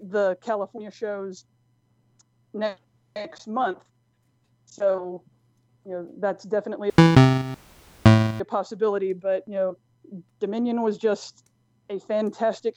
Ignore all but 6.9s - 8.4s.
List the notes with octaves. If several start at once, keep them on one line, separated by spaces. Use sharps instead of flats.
E3
C3
A2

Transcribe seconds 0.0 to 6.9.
the California shows next, next month. So, you know, that's definitely